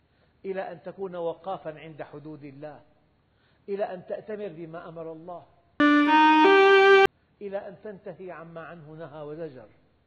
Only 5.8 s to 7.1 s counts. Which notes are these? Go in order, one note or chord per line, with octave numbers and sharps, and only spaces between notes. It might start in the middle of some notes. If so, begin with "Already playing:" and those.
Already playing: D4
D#4
G4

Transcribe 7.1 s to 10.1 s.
إلى أن تنتهي عما عنه نهى وزجر.